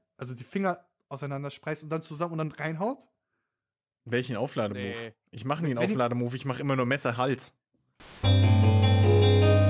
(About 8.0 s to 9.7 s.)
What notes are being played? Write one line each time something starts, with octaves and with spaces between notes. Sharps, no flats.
G2 C4
A2
A2
C4
C#2
C4
D#4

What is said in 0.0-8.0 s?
also die Finger auseinander spreißt und dann zusammen und dann reinhaut? Welchen Auflademove? Nee. Ich mache nie einen Auflademove, ich mache immer nur Messer-Hals.